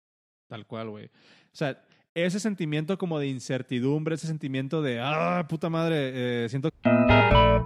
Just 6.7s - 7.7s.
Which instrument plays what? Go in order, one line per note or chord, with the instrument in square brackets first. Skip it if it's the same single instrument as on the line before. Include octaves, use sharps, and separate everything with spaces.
[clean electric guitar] A#2 [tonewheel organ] B3 D#5 E5
[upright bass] A2 [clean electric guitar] G3 G#4 A#4
[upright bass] A#1 [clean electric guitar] A3 B5 [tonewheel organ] D5